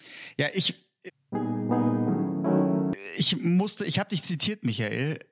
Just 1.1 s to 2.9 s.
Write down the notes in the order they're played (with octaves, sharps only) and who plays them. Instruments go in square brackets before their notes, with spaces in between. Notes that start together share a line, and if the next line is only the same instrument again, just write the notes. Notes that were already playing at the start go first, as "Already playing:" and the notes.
[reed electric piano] A#2 G3 B3 D#4 G#4
A#2 G3 B3 D#4 G#4
D#3 F#3 A3 C#4 E4
D#3 F#3 A3 C#4 E4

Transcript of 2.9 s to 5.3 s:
ich musste, ich habe dich zitiert, Michael.